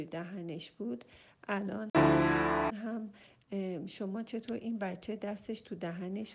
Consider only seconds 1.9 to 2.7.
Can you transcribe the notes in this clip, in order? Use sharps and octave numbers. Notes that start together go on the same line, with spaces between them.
D2 D3 F3 E4